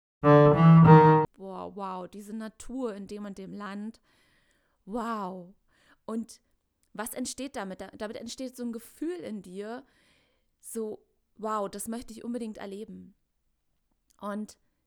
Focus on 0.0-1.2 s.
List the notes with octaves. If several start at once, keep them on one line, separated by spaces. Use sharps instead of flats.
D3
E3
D#3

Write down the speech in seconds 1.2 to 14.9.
boah, wow, diese Natur in dem und dem Land, wow. Und was entsteht damit? Damit entsteht so ein Gefühl in dir, so, wow, das möchte ich unbedingt erleben. Und